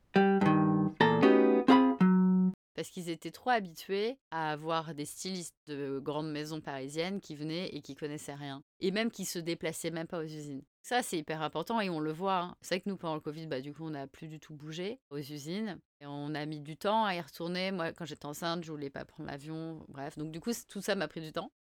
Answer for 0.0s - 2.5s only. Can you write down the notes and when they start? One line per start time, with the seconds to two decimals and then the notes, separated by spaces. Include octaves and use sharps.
0.16 G3
0.41 G2 D#3
1.00 E2 A#2 A4 A#5
1.22 A3 B3 C#4 D#4 F#4 G4
1.68 C4 F4 G#4 F5 A#5 B5
2.01 F#3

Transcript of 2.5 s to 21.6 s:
parce qu'ils étaient trop habitués à avoir des stylistes de grandes maisons parisiennes qui venaient et qui connaissaient rien. Et même qui se déplaçaient même pas aux usines. Ça, c'est hyper important et on le voit. Hein. C'est vrai que nous, pendant le Covid, bah, du coup, on n'a plus du tout bougé aux usines. Et on a mis du temps à y retourner. Moi, quand j'étais enceinte, je voulais pas prendre l'avion. Bref, donc du coup, tout ça m'a pris du temps.